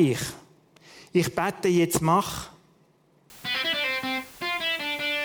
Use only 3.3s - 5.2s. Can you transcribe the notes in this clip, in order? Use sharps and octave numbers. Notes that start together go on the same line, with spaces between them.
B3
C4
E4
D4
C4
C4
F4
E4
D4
D4